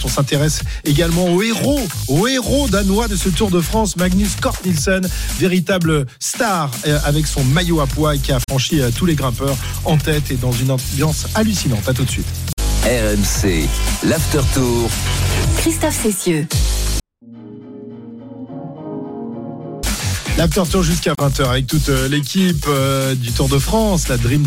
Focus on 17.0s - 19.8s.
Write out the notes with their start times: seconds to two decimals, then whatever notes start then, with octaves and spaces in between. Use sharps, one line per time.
17.21 A#2
17.36 G#3 D#4
17.50 C#3
17.64 G#3 C#4 F4
17.77 A#2
17.91 A#3 D#4
18.06 A#2
18.20 A#3 C#4
18.35 F2
18.48 D#3 C#4 F4
18.63 D#3
18.78 G#3 D#4
18.92 C#3
19.05 A#3 F4
19.20 A#2
19.34 F3 C#4 F4
19.48 D#3
19.63 G#3 C#4 F4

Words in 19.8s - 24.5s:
L'after tour jusqu'à 20h avec toute euh, l'équipe euh, du Tour de France, la Dream